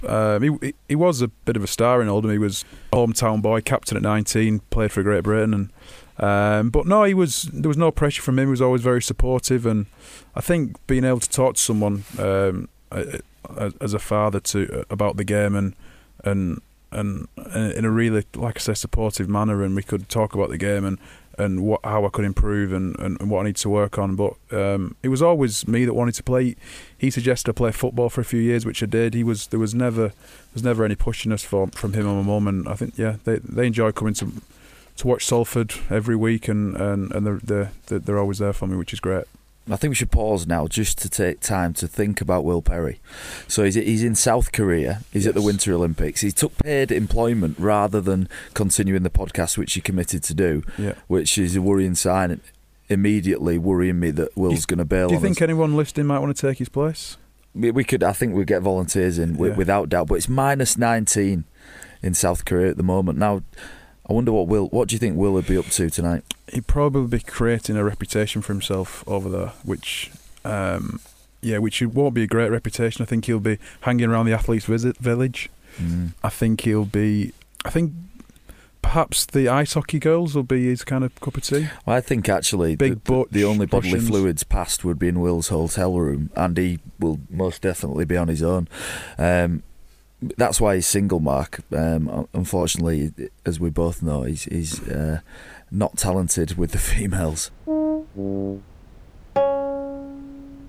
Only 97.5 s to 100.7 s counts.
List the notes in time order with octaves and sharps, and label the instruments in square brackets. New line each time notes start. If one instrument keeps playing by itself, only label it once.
[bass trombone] D#4
G2
[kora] C#4